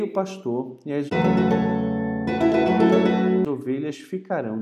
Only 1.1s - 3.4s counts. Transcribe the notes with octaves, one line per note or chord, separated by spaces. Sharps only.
E2 C#3 F#3 A3 F#4 B4
A4 C#5
F#4 B4
A4 C#5
F#4 B4
E4 A4
F#4 B4
F#2 F#3 A3 F#4 B4
E4 A4
A4 C#5
F#4 B4